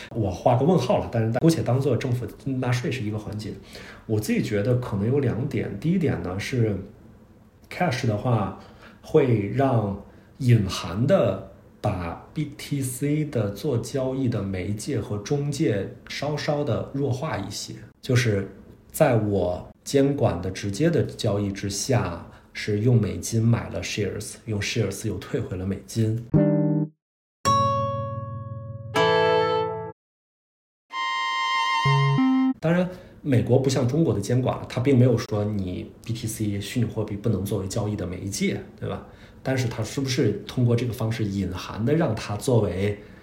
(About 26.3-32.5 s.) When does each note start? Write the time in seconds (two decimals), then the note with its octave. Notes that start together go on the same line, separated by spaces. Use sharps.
26.34 D#3 G3 D4
27.45 F#2 A2 C3 C#5
28.96 E3 E4 A4
30.92 A#5 C6
31.85 C#3
32.18 C4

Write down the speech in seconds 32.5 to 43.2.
当然，美国不像中国的监管，它并没有说你 BTC 虚拟货币不能作为交易的媒介，对吧？但是它是不是通过这个方式隐含的让它作为